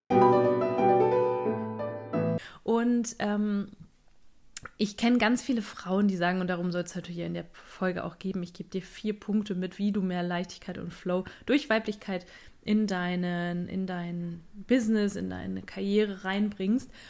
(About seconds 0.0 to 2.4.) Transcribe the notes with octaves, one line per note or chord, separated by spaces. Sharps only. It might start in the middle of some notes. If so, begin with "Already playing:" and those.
B2 G3 B3 G5
B5
D5
D5
E5
B2 G3 B3 G5
D5
A4
B4
A2 A3
D5
A2 E3 B3 E5